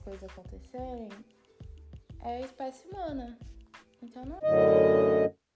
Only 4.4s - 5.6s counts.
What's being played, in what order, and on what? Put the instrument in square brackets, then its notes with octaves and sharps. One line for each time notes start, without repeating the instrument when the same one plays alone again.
[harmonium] F#2 A2 D3 D#5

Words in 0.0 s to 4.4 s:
coisas acontecerem, é a espécie humana. Então não